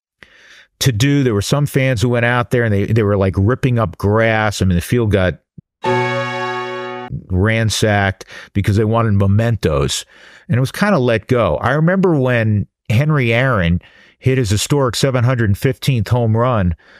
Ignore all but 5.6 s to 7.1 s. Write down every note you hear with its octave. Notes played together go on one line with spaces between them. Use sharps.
B2 C#5 A5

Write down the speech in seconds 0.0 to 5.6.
to do. There were some fans who went out there and they, they were like ripping up grass. I mean, the field got